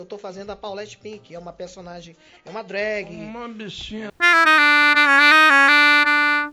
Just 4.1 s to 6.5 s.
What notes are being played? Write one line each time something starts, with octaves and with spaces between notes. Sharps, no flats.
F4
E4
D#4
D4
D4
C#4
D4
D#4
C#4
D4
D4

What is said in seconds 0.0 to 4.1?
eu tô fazendo a Paulette Pink, que é uma personagem, é uma drag, Uma bichinha